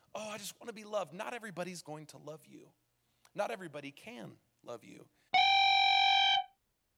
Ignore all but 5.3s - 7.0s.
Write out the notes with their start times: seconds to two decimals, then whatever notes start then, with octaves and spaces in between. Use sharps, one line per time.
5.34 F#5 G5